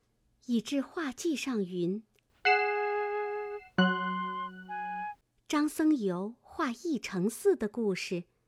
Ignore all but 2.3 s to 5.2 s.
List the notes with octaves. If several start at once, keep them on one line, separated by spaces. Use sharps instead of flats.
G#4 F#5 C7 E7
F#3 C6 F#6
G#5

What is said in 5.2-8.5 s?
：“张僧繇画义成寺的故事，